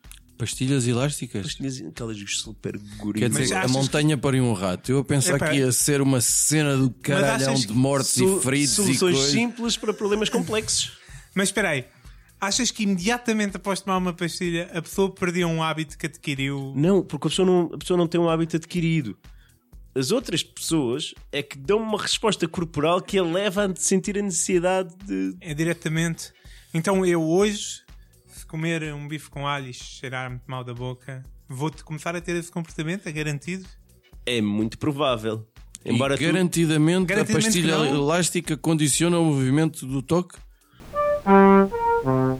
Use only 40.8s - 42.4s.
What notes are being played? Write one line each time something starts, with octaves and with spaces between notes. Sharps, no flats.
D5
G3
A#4
C3